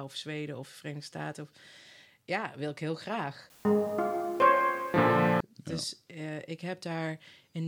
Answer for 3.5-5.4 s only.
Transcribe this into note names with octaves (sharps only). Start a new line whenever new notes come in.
G#3
F4
C5 C#5
A#2 D3 F3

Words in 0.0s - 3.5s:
of Zweden of Verenigde Staten. Of, ja, wil ik heel graag.